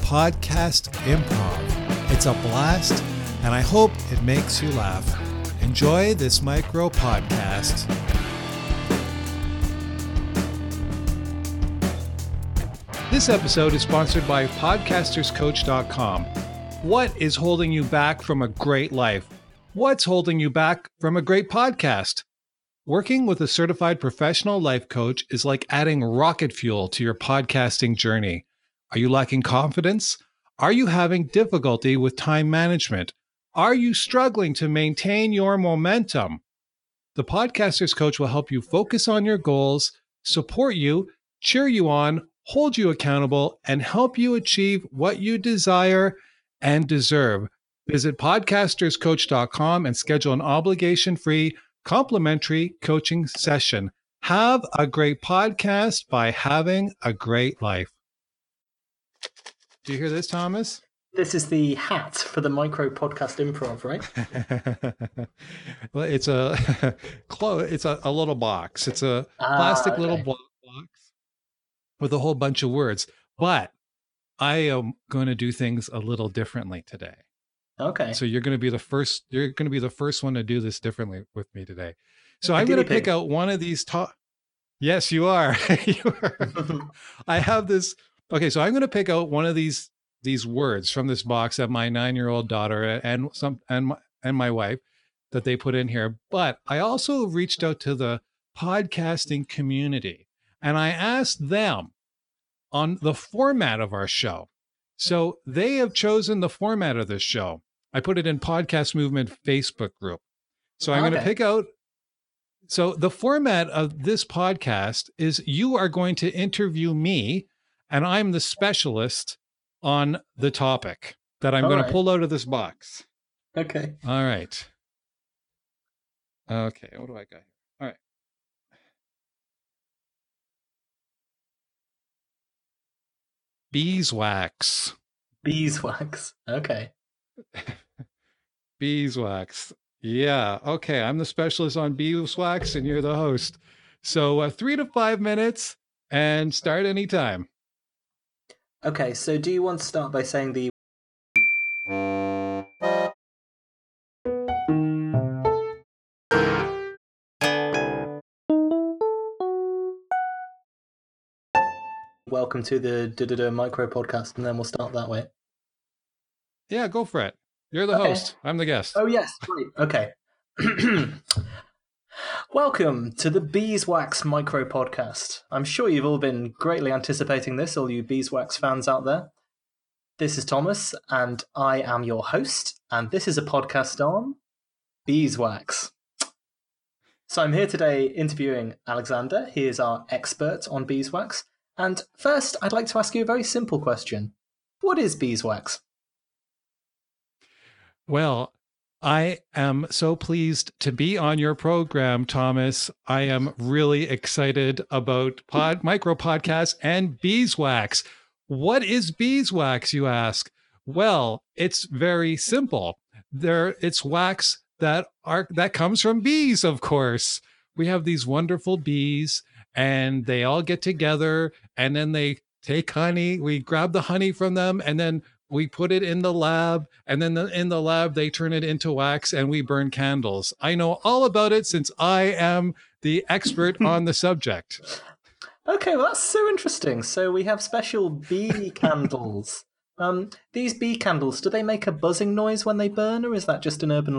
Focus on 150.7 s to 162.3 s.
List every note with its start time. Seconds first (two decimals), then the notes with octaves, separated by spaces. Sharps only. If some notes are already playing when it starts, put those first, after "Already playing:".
151.36 D7
151.88 G2
152.82 F3 G3 D#5
154.25 B3
154.48 F#5
154.68 D#3
155.14 C3
155.45 A4
156.31 C#2 G#2 E3 A4 A#4 G6
156.59 G4
157.41 D3 B3 G#5
157.73 C2 G#5
158.50 D#4
158.71 E4
159.01 A4
159.40 F#4
160.11 F#5
161.55 A5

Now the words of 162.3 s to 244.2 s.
welcome to the da micro podcast and then we'll start that way? Yeah, go for it. You're the okay. host. I'm the guest. Oh, yes. Great. Okay. Welcome to the Beeswax Micro Podcast. I'm sure you've all been greatly anticipating this, all you Beeswax fans out there. This is Thomas, and I am your host, and this is a podcast on beeswax. So I'm here today interviewing Alexander. He is our expert on beeswax. And first, I'd like to ask you a very simple question What is beeswax? Well, I am so pleased to be on your program, Thomas. I am really excited about pod, micro podcasts and beeswax. What is beeswax, you ask? Well, it's very simple. There, it's wax that are that comes from bees, of course. We have these wonderful bees, and they all get together, and then they take honey. We grab the honey from them, and then we put it in the lab and then the, in the lab they turn it into wax and we burn candles. I know all about it since i am the expert on the subject. Okay well that's so interesting. So we have special bee candles. Um, these bee candles do they make a buzzing noise when they burn or is that just an urban